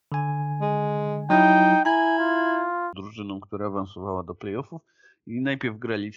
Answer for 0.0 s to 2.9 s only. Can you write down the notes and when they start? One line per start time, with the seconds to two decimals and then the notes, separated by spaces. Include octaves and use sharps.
0.12 D3 G#5
0.61 G#3
1.30 F#3 D#4 E4 G5
1.85 E4 G#5 A#5 G#6
2.18 F4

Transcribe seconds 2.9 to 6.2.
drużyną, która awansowała do playoffów. I najpierw grali w